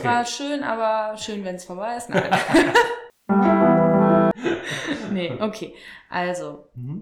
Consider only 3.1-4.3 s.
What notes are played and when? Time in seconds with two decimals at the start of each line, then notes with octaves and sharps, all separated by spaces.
3.29 G3 A3
3.40 B3
3.45 A3 E4
3.61 E3 B3
3.77 B3
3.93 G3 A3
4.10 E4